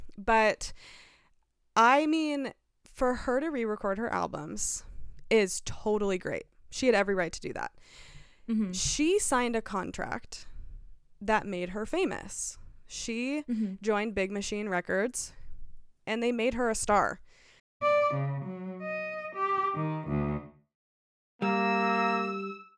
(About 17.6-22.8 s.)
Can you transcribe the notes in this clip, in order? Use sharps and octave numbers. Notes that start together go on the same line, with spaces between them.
D5
C#3
F#3
D#5
G4
D#3
D2
G3 A#3 E6